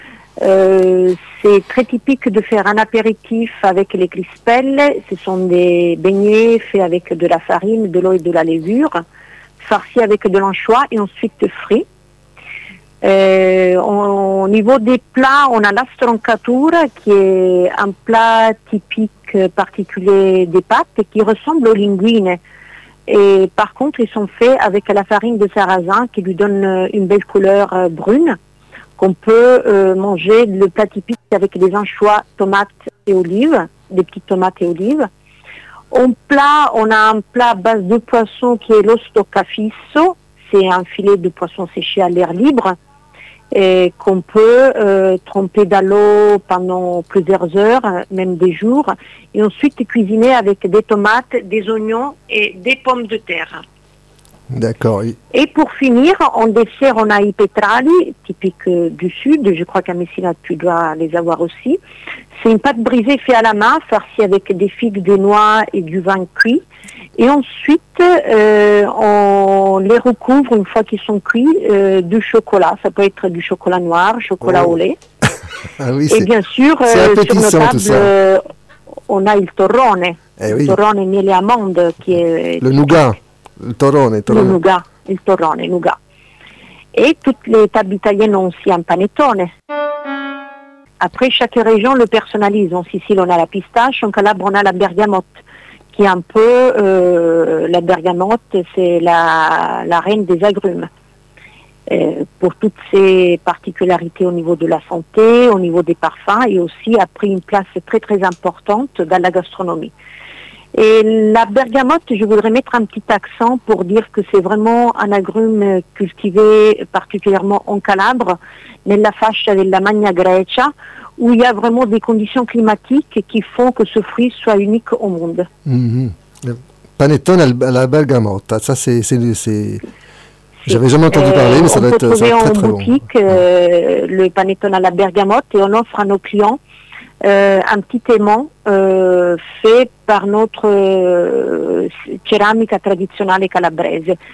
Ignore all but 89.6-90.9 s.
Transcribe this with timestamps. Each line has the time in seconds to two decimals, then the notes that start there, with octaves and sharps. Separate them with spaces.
89.69 D4
90.05 C#4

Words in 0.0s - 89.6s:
c'est très typique de faire un apéritif avec les crispelles. Ce sont des beignets faits avec de la farine, de l'eau et de la levure, farcis avec de l'anchois et ensuite frits. Euh, au niveau des plats, on a la stroncatura qui est un plat typique particulier des pâtes qui ressemble aux linguines. Et par contre, ils sont faits avec la farine de sarrasin qui lui donne une belle couleur euh, brune qu'on peut euh, manger le plat typique avec des anchois, tomates et olives, des petites tomates et olives. En plat, on a un plat à base de poisson qui est l'ostocafisso. C'est un filet de poisson séché à l'air libre et qu'on peut euh, tremper dans l'eau pendant plusieurs heures, même des jours, et ensuite cuisiner avec des tomates, des oignons et des pommes de terre. D'accord. Et pour finir, en dessert, on a i petrali, typique du sud, je crois qu'à Messina, tu dois les avoir aussi. C'est une pâte brisée faite à la main, farcie avec des figues, des noix et du vin cuit. Et ensuite, euh, on les recouvre une fois qu'ils sont cuits euh, du chocolat. Ça peut être du chocolat noir, chocolat oh. au lait. ah oui, et bien sûr, euh, sur nos tables, on a il torrone. Eh il torrone miele amande qui est... Le nougat. Le torrone, torrone. Le nougat, il torrone, nougat. Et toutes les tables italiennes ont aussi un panettone.